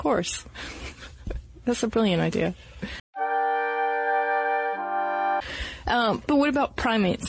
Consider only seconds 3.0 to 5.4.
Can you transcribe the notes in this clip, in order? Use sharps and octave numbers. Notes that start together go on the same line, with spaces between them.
D4 A#4 D5 G5
G3 D4 F4 D5 G5